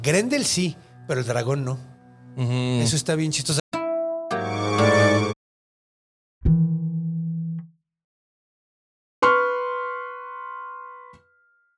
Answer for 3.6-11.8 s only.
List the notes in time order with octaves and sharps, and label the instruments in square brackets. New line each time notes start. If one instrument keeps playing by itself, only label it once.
[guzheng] E4
[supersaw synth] G#2 C#6 D6 [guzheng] F#3 A#3 G4
[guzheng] A2 [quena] D5
[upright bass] D#3 E3
[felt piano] B4 C6 C#6 F6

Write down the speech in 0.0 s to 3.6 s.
Grendel sí, pero el dragón no. Eso está bien chistoso.